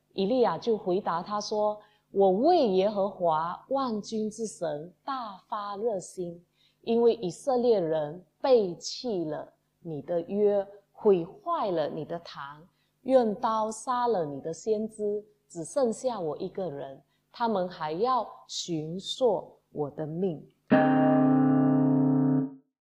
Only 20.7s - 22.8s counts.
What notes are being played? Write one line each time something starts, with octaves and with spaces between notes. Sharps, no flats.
D3 C4 D#4 D#5 G5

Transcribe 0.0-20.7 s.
以利亚就回答他说：“我为耶和华万军之神大发热心，因为以色列人背弃了你的约，毁坏了你的堂，用刀杀了你的先知，只剩下我一个人，他们还要寻索我的命。”